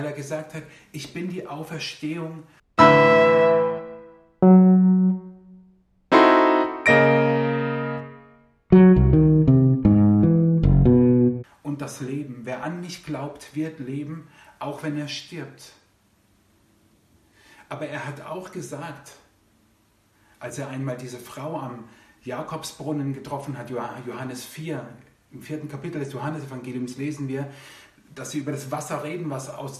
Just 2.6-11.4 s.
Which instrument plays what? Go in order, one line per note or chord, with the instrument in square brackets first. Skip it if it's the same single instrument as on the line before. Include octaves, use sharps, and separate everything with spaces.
[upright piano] A2 [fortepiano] D3 B5 E6 [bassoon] E3 [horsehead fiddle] E5
[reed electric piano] F#3
[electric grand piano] C4 D#4 E4 F#4 A4 C6
C#3 A#3 D#5 A#6 D7
[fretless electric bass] F#3
C2
D#3
C3
G#2
E3
F#1
B2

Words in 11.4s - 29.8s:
und das Leben. Wer an mich glaubt, wird leben, auch wenn er stirbt. Aber er hat auch gesagt, als er einmal diese Frau am Jakobsbrunnen getroffen hat, Johannes 4, im vierten Kapitel des Johannesevangeliums lesen wir, dass sie über das Wasser reden, was aus